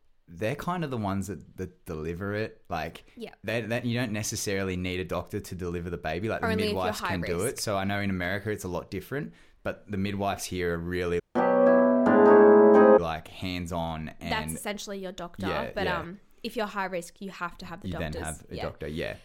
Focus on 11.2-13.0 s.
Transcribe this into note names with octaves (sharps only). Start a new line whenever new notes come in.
B2 F#3 G4
E4
A2 G#3 D4 F5
D#4 E4 C#5
C4 D#4 G#4 E5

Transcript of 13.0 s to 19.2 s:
like hands on That's essentially your doctor. Yeah, but yeah. um if you're high risk, you have to have the You doctors. then have a Yeah. doctor. Yeah.